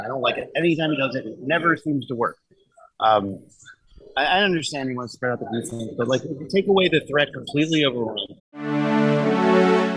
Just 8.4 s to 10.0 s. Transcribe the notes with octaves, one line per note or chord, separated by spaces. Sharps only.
D3 A3 D4
F#3 A3 C#4 F#4 A4